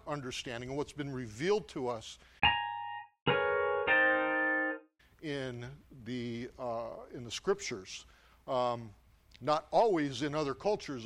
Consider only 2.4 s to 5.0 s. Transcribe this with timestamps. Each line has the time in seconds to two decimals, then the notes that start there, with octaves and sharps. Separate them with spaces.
2.43 G#5 A#5
3.28 G#4 A#4 B4 C#5 G#5
3.87 D#4 A#4 C5 G5 A5